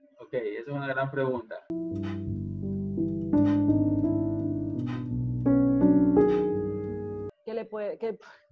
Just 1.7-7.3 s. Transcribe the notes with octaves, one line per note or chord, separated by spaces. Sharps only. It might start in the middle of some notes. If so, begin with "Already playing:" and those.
Already playing: F3 E4
G2
G1
G3
E3
G#2 D4
G#1 D#4
G#1 E4
D#3 D4
B2
B1
B3 C#4
F#3 D4
D#3 G#4
G2
A#3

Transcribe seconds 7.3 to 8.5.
¿Qué le puede...? Qué...